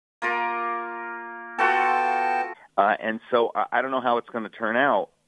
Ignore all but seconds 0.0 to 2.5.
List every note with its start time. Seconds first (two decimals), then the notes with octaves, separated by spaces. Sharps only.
0.22 A#3 F4 A#4
1.59 B3 F4 F#4 A4 G5 A5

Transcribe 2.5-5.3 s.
Uh, and so I, I don't know how it's going to turn out,